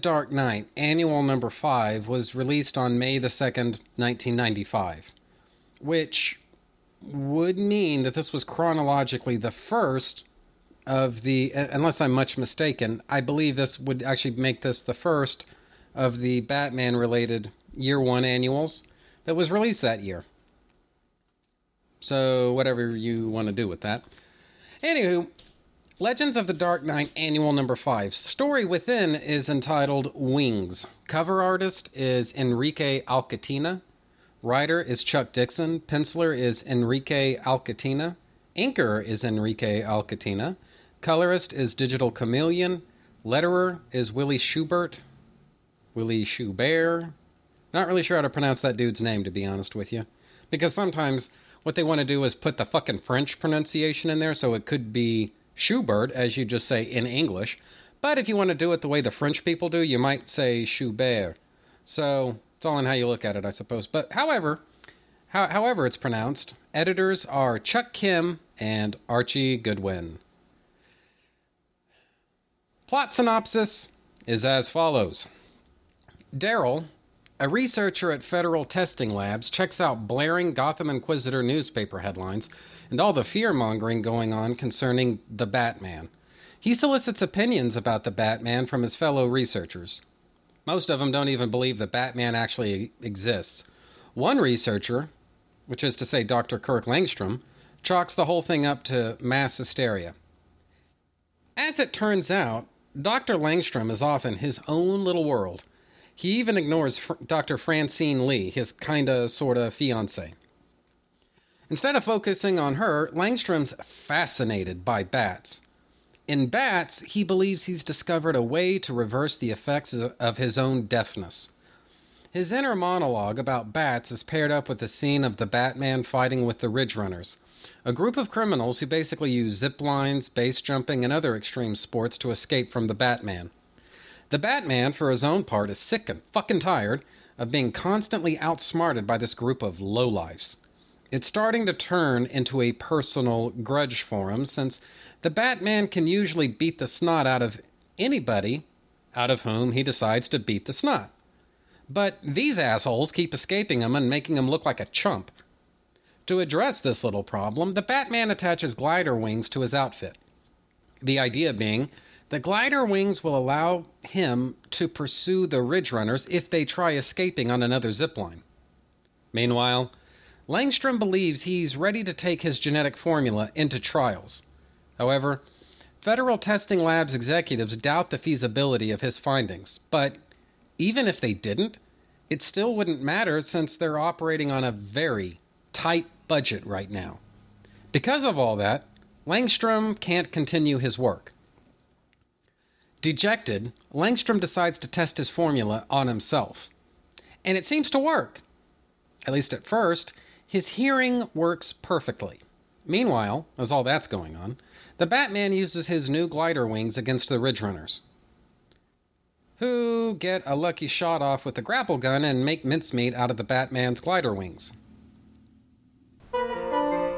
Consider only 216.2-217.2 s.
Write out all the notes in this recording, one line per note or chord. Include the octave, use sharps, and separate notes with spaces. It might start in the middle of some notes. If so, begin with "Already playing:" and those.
A#3 B4
B4
F3 A#4
D4 B4
F3 C5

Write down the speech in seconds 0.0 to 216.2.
Dark Knight Annual Number 5 was released on May the 2nd, 1995, which would mean that this was chronologically the first of the, unless I'm much mistaken, I believe this would actually make this the first of the Batman related year one annuals that was released that year. So, whatever you want to do with that. Anywho, Legends of the Dark Knight Annual Number 5. Story within is entitled Wings. Cover artist is Enrique Alcatena. Writer is Chuck Dixon. Penciler is Enrique Alcatena. Inker is Enrique Alcatena. Colorist is Digital Chameleon. Letterer is Willie Schubert. Willie Schubert. Not really sure how to pronounce that dude's name, to be honest with you. Because sometimes what they want to do is put the fucking French pronunciation in there, so it could be Schubert, as you just say in English. But if you want to do it the way the French people do, you might say Schubert. So it's all in how you look at it, I suppose. But however, how, however it's pronounced, editors are Chuck Kim and Archie Goodwin. Plot synopsis is as follows Daryl, a researcher at Federal Testing Labs, checks out blaring Gotham Inquisitor newspaper headlines and all the fear mongering going on concerning the Batman. He solicits opinions about the Batman from his fellow researchers. Most of them don't even believe that Batman actually exists. One researcher, which is to say Dr. Kirk Langstrom, chalks the whole thing up to mass hysteria. As it turns out, Dr. Langstrom is off in his own little world. He even ignores Dr. Francine Lee, his kinda sorta fiance. Instead of focusing on her, Langstrom's fascinated by bats. In bats, he believes he's discovered a way to reverse the effects of his own deafness. His inner monologue about bats is paired up with the scene of the Batman fighting with the Ridge Runners, a group of criminals who basically use zip lines, base jumping, and other extreme sports to escape from the Batman. The Batman, for his own part, is sick and fucking tired of being constantly outsmarted by this group of lowlifes. It's starting to turn into a personal grudge for him since the Batman can usually beat the snot out of anybody out of whom he decides to beat the snot. But these assholes keep escaping him and making him look like a chump. To address this little problem, the Batman attaches glider wings to his outfit. The idea being the glider wings will allow him to pursue the Ridge Runners if they try escaping on another zipline. Meanwhile, Langstrom believes he's ready to take his genetic formula into trials. However, federal testing labs executives doubt the feasibility of his findings, but even if they didn't, it still wouldn't matter since they're operating on a very tight budget right now. Because of all that, Langstrom can't continue his work. Dejected, Langstrom decides to test his formula on himself. And it seems to work. At least at first, his hearing works perfectly. Meanwhile, as all that's going on, the Batman uses his new glider wings against the Ridge Runners, who get a lucky shot off with a grapple gun and make mincemeat out of the Batman's glider wings.